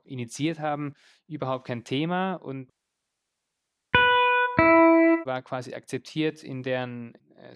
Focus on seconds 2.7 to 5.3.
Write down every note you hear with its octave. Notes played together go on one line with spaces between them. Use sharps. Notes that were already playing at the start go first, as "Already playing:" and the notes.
B4
E4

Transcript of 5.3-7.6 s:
war quasi akzeptiert in deren äh,